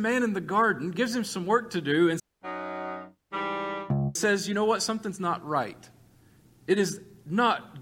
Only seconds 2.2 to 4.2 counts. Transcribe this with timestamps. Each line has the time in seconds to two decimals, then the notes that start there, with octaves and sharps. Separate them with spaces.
2.44 F#2 F#3 D#4
3.33 G#2 E3 G3
3.90 C#2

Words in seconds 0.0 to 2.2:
man in the garden, gives him some work to do, and